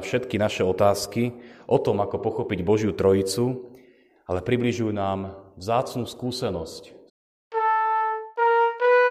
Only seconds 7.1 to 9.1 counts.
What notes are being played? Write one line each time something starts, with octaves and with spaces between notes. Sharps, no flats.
A4
A#4
B4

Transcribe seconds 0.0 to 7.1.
všetky naše otázky o tom, ako pochopiť Božiu Trojicu, ale približujú nám vzácnú skúsenosť